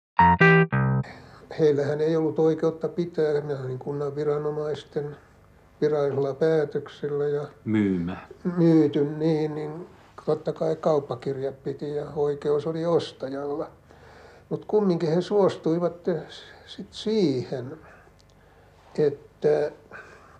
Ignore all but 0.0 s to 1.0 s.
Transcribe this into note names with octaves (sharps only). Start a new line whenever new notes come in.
F2 A#5
E3 G4
C2